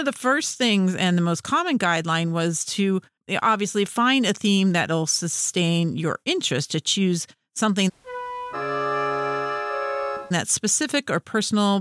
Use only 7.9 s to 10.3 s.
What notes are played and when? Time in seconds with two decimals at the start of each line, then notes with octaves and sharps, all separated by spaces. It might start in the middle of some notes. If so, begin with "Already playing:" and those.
8.06 B4
8.53 C#3 F4 G#4 D5 E6
9.71 C#5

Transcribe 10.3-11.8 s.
that's specific or personal